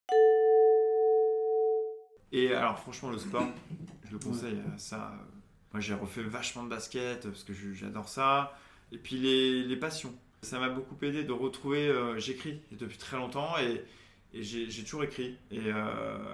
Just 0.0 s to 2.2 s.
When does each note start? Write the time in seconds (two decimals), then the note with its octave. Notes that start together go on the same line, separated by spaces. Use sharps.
0.09 A4 F#5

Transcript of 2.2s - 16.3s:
Et alors, franchement, le sport, je le conseille ça. Moi, j'ai refait vachement de basket parce que j'adore ça. Et puis les, les passions. Ça m'a beaucoup aidé de retrouver. euh, J'écris depuis très longtemps et, et j'ai toujours écrit. Et, euh,